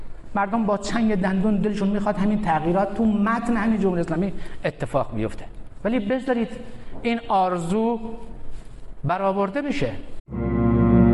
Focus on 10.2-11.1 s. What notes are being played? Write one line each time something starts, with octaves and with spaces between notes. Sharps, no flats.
C2 A#2 F#3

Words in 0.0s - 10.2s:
مردم با چنگ دندون دلشون می‌خواد همین تغییرات تو متن همین جمهوری اسلامی اتفاق بیفته ولی بذارید این آرزو برآورده بشه.